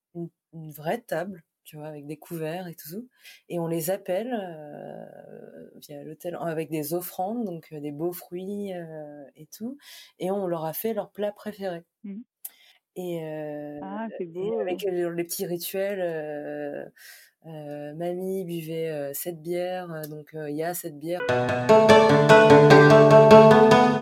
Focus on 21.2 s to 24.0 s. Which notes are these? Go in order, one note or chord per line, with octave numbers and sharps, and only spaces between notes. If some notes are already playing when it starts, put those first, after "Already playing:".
Already playing: B4
B2
B2
A3
A3 D5
D3
A3 B4
D3
D3 G4
A3
A3
A3
B3
B3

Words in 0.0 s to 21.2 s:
une, une vraie table tu vois, avec des couverts et tout, et on les appelle euh, via l'hôtel avec des offrandes, donc euh, des beaux fruits euh, et tout, et on leur a fait leur plat préféré. Mmh. Et, euh, ah, beau. avec les, petits rituels, euh, mamie buvait cette bière, donc il y a cette bière,